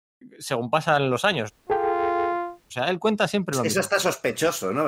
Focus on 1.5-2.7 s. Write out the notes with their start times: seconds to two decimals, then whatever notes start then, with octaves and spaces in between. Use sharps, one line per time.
1.70 F4 G#4 A4 G5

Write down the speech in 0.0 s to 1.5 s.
según pasan los años.